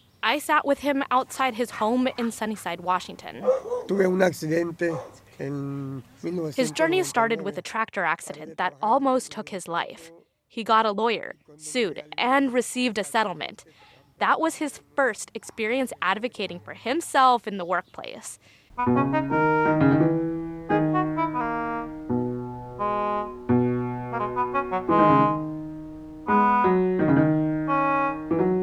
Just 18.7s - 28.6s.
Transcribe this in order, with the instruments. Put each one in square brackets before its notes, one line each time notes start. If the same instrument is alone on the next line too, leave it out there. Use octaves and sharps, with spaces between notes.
[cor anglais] B3
[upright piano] B2
[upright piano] C#3 [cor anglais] C#4
[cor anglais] D#4
[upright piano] D#3 [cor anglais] A#4
[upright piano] D#3
C#3
D#3
E3
[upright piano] D#3 [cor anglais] G#4
[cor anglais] F#4
E4
B3
A#3
[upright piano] B2
[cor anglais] G#3
[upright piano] B2
[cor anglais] A#3
G#3
B3
C#4
F#3
[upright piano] E3 [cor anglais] G#3
[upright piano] D#3
C#3
D#3
[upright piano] G#3 [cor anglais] B3
[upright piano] F#3
D#3
C#3
D#3
[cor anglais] C#4
[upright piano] E3
F#3